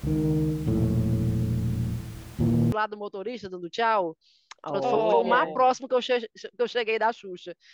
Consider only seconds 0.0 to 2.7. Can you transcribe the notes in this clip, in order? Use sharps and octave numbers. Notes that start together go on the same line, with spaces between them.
C#2 D#3
E1 A#1 A2
D#2 A#2 E3